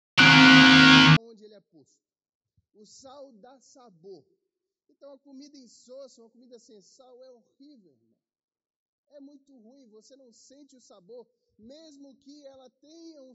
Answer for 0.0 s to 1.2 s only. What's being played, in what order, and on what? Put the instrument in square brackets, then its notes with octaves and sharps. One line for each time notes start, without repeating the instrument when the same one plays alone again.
[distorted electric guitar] D#3 A#3 [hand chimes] C4 F#6 D7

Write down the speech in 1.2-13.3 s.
onde ele é posto. O sal dá sabor. Então a comida insossa, uma comida sem sal é horrível, irmão. É muito ruim, você não sente o sabor, mesmo que ela tenha um